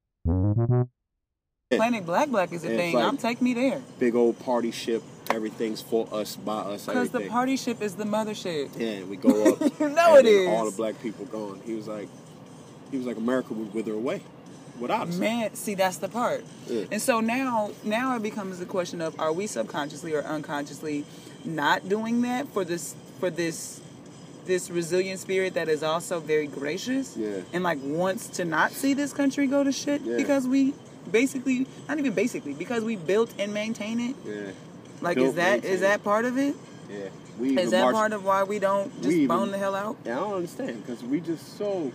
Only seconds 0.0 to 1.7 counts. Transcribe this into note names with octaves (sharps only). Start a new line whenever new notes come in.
E2
F#2
G#2
A#2
B2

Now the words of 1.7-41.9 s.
if Planet Black Black is a thing, like- I'm take me there. big old party ship, everything's for us, by us, Because the party ship is the mothership. Yeah, we go up. You know it. All the black people gone. He was like, he was like, America would wither away without us. Man, see that's the part. Yeah. And so now now it becomes a question of are we subconsciously or unconsciously not doing that for this for this this resilient spirit that is also very gracious Yeah. and like wants to not see this country go to shit Yeah. because we basically not even basically because we built and maintain it. Yeah, Like Built, is that is that part of it? yeah. We Is that marched- part of why we don't just we even- bone the hell out? Yeah, I don't understand because we just so